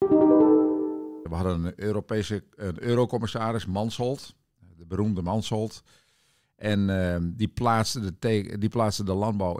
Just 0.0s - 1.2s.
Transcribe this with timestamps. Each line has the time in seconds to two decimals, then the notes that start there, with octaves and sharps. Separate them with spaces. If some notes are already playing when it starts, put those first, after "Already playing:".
0.02 G4
0.11 D#4
0.21 G4
0.31 B4
0.40 A4